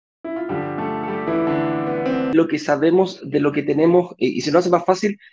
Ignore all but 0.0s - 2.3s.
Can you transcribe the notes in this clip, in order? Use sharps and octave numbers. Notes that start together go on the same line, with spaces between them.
E4
F4
G2 D3 F3 G3 G4
A3 A4
A4
G3 G4
E3 E4
D3 D4
B3
C4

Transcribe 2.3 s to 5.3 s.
lo que sabemos, de lo que tenemos, eh, y se nos hace más fácil